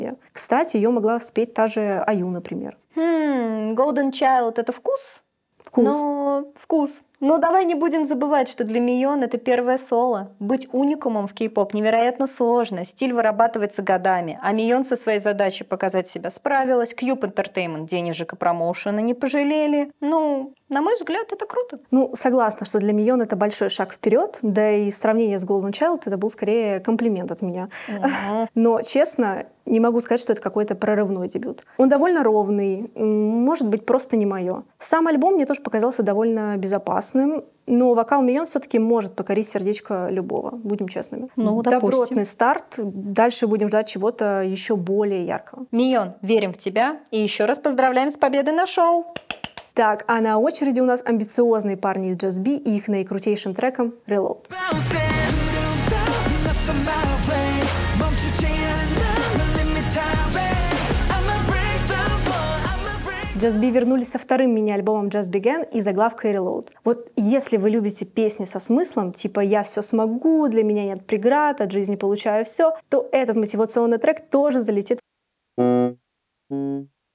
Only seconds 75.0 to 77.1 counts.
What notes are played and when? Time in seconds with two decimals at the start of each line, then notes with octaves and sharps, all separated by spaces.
75.58 B2
76.50 C#3